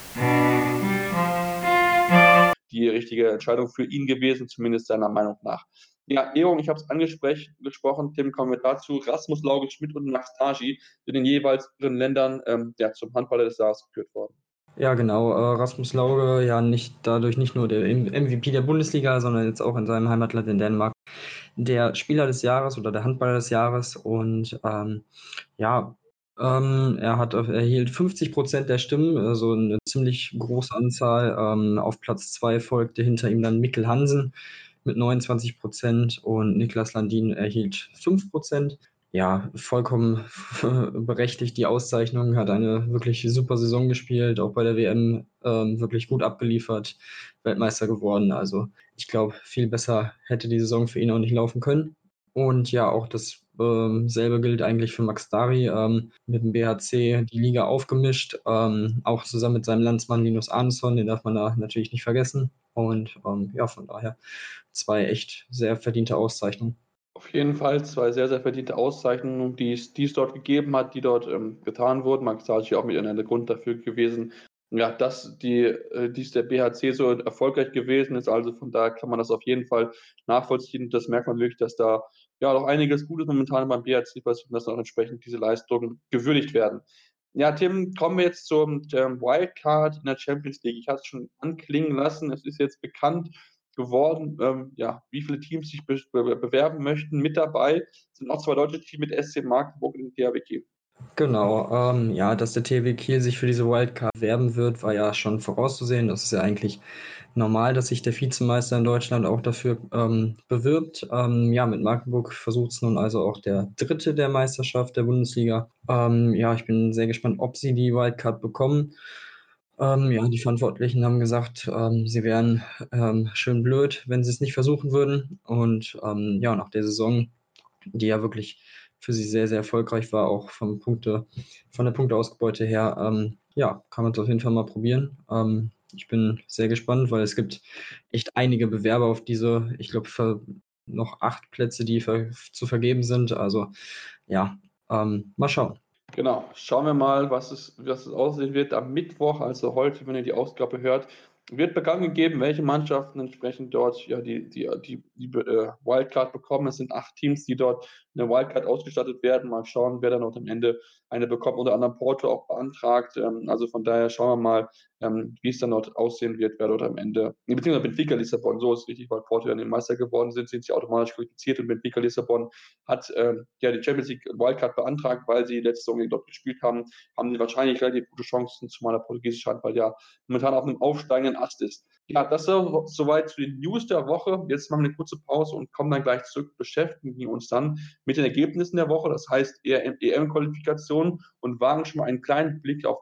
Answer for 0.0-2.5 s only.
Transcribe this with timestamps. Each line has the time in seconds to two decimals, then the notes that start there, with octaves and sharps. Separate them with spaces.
0.16 B2 D4
0.81 G3
1.13 F3
1.62 F4
2.09 F3 D5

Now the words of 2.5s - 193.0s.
die richtige Entscheidung für ihn gewesen, zumindest seiner Meinung nach. Ja, Ehrung, ich habe es angesprochen, Tim, kommen wir dazu. Rasmus Lauge Schmidt und Max sind in jeweils ihren Ländern ähm, ja, zum Handballer des Jahres geführt worden. Ja, genau. Äh, Rasmus Lauge, ja, nicht dadurch nicht nur der MVP der Bundesliga, sondern jetzt auch in seinem Heimatland in Dänemark der Spieler des Jahres oder der Handballer des Jahres. Und ähm, ja, ähm, er hat erhielt 50 Prozent der Stimmen, also eine ziemlich große Anzahl. Ähm, auf Platz zwei folgte hinter ihm dann Mikkel Hansen mit 29 Prozent und Niklas Landin erhielt 5 Prozent ja, vollkommen berechtigt die Auszeichnung, hat eine wirklich super Saison gespielt, auch bei der WM ähm, wirklich gut abgeliefert, Weltmeister geworden. Also ich glaube, viel besser hätte die Saison für ihn auch nicht laufen können. Und ja, auch das ähm, gilt eigentlich für Max Dari ähm, mit dem BHC die Liga aufgemischt, ähm, auch zusammen mit seinem Landsmann Linus Arnson, den darf man da natürlich nicht vergessen. Und ähm, ja, von daher zwei echt sehr verdiente Auszeichnungen. Auf jeden Fall zwei sehr, sehr verdiente Auszeichnungen, die es, die es dort gegeben hat, die dort ähm, getan wurden. Max Sarchi auch mit einer Grund dafür gewesen, ja, dass die, äh, dies der BHC so erfolgreich gewesen ist. Also von daher kann man das auf jeden Fall nachvollziehen. Das merkt man wirklich, dass da ja noch einiges Gutes momentan beim BHC passiert und dass auch entsprechend diese Leistungen gewürdigt werden. Ja, Tim, kommen wir jetzt zum Wildcard in der Champions League. Ich habe es schon anklingen lassen. Es ist jetzt bekannt, geworden, ähm, ja, wie viele Teams sich be be bewerben möchten. Mit dabei sind auch zwei deutsche Teams mit SC Magdeburg und THW Kiel. Genau, ähm, ja, dass der THW Kiel sich für diese Wildcard werben wird, war ja schon vorauszusehen. Das ist ja eigentlich normal, dass sich der Vizemeister in Deutschland auch dafür ähm, bewirbt. Ähm, ja, mit Magdeburg versucht es nun also auch der dritte der Meisterschaft der Bundesliga. Ähm, ja, ich bin sehr gespannt, ob sie die Wildcard bekommen. Ähm, ja, die Verantwortlichen haben gesagt, ähm, sie wären ähm, schön blöd, wenn sie es nicht versuchen würden. Und ähm, ja, nach der Saison, die ja wirklich für sie sehr, sehr erfolgreich war, auch vom Punkte, von der Punkteausbeute her, ähm, ja, kann man es auf jeden Fall mal probieren. Ähm, ich bin sehr gespannt, weil es gibt echt einige Bewerber auf diese, ich glaube, noch acht Plätze, die ver zu vergeben sind. Also ja, mal schauen. Genau, schauen wir mal, was es, was es aussehen wird am Mittwoch, also heute, wenn ihr die Ausgabe hört wird bekannt gegeben, welche Mannschaften entsprechend dort ja die, die, die, die äh, Wildcard bekommen. Es sind acht Teams, die dort eine Wildcard ausgestattet werden. Mal schauen, wer dann noch am Ende eine bekommt, unter anderem Porto auch beantragt. Ähm, also von daher schauen wir mal, ähm, wie es dann dort aussehen wird, wer dort am Ende, nee, beziehungsweise Benfica Lissabon, so ist richtig, weil Porto ja den Meister geworden sind, sind sie automatisch qualifiziert und Benfica Lissabon hat ähm, ja die Champions League Wildcard beantragt, weil sie letzte Saison dort gespielt haben, haben sie wahrscheinlich relativ gute Chancen, zumal der portugiesische Handball ja momentan auf einem aufsteigenden Ast ist. Ja, das ist soweit zu den News der Woche. Jetzt machen wir eine kurze Pause und kommen dann gleich zurück, beschäftigen uns dann mit den Ergebnissen der Woche, das heißt EM-Qualifikation und wagen schon mal einen kleinen Blick auf